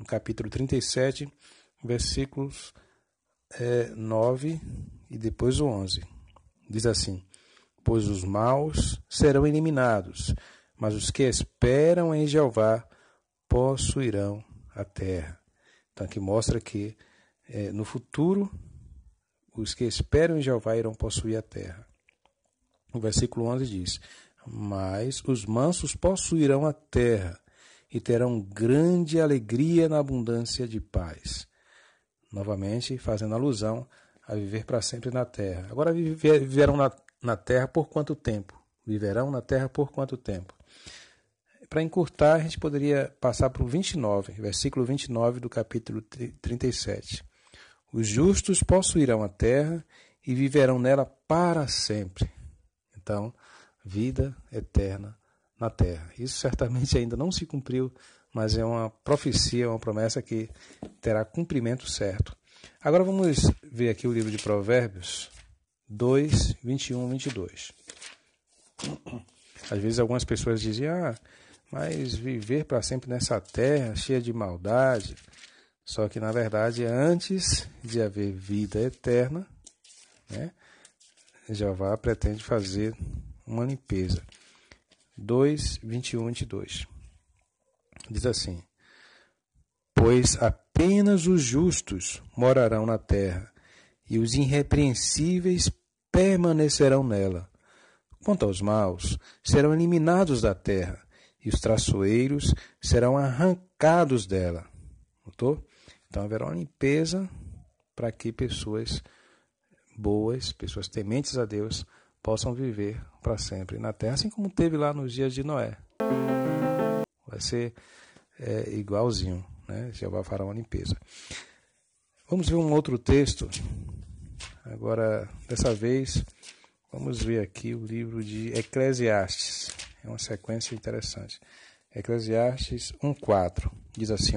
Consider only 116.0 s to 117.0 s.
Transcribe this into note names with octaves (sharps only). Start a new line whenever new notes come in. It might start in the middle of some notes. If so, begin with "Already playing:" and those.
Already playing: A3 C4
C3
C4
D#3
C4
A3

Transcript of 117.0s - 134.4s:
Vai ser é, igualzinho, né? Jeová fará uma limpeza. Vamos ver um outro texto. Agora, dessa vez, vamos ver aqui o livro de Eclesiastes. É uma sequência interessante. Eclesiastes 1:4 diz assim: